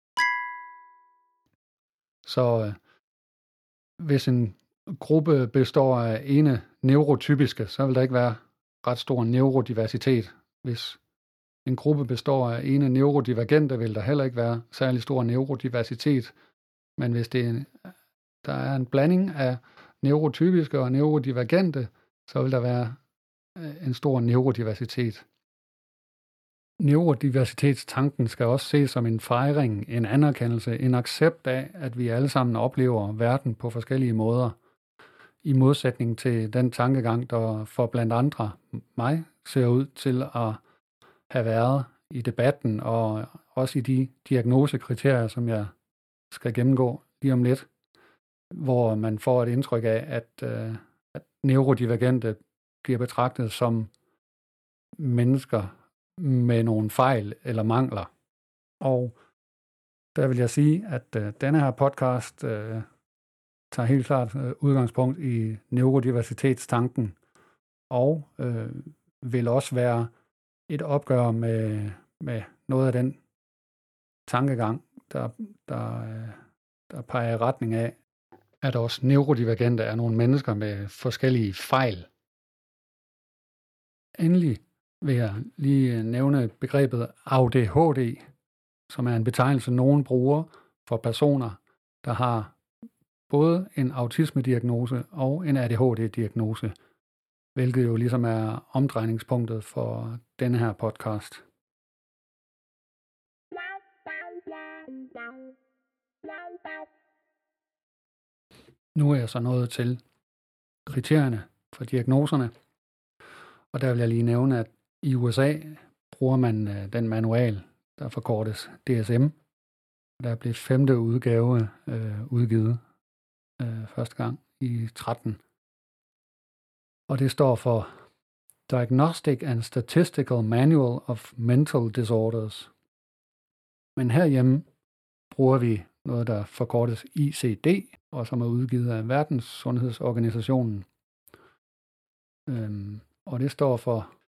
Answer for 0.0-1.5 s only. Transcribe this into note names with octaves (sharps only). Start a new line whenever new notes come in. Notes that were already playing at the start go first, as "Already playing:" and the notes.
B5 G#6 B6 C7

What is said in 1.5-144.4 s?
Så øh, hvis en gruppe består af ene neurotypiske, så vil der ikke være ret stor neurodiversitet. Hvis en gruppe består af ene neurodivergente, vil der heller ikke være særlig stor neurodiversitet. Men hvis det, der er en blanding af neurotypiske og neurodivergente, så vil der være øh, en stor neurodiversitet. Neurodiversitetstanken skal også ses som en fejring, en anerkendelse, en accept af, at vi alle sammen oplever verden på forskellige måder, i modsætning til den tankegang, der for blandt andre mig ser ud til at have været i debatten, og også i de diagnosekriterier, som jeg skal gennemgå lige om lidt, hvor man får et indtryk af, at, øh, at neurodivergente bliver betragtet som mennesker med nogle fejl eller mangler. Og der vil jeg sige, at øh, denne her podcast øh, tager helt klart øh, udgangspunkt i neurodiversitetstanken, og øh, vil også være et opgør med, med noget af den tankegang, der, der, øh, der peger i retning af, at også neurodivergente er nogle mennesker med forskellige fejl. Endelig vil jeg lige øh, nævne begrebet ADHD, som er en betegnelse, nogen bruger for personer, der har både en autisme-diagnose og en ADHD-diagnose, hvilket jo ligesom er omdrejningspunktet for denne her podcast. Nu er jeg så nået til kriterierne for diagnoserne, og der vil jeg lige nævne, at i USA bruger man øh, den manual, der forkortes DSM, og der blev femte udgave øh, udgivet øh, første gang i 13. Og det står for Diagnostic and Statistical Manual of Mental Disorders. Men herhjemme bruger vi noget, der forkortes ICD, og som er udgivet af Verdenssundhedsorganisationen. Øhm, og det står for